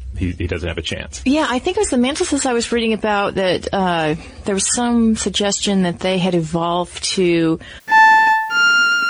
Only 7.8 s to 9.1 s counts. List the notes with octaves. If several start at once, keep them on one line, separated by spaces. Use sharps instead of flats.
A5
F6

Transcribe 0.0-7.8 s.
he, he doesn't have a chance. Yeah, I think it was the mantises I was reading about that uh, there was some suggestion that they had evolved to